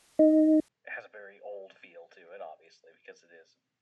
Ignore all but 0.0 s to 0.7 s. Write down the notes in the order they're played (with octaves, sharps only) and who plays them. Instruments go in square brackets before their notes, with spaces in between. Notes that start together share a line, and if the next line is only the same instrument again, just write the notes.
[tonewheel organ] D#4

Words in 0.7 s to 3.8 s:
it has a very old feel to it obviously because it is